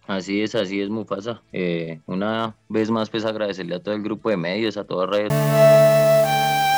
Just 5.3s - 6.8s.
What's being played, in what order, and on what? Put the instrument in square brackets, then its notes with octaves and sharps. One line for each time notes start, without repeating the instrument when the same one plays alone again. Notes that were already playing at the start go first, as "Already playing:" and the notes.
Already playing: [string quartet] D3 A3
E5
G5